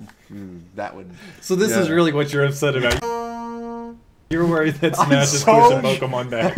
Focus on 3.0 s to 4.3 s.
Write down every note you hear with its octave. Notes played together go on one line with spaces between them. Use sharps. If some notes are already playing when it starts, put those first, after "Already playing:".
A#3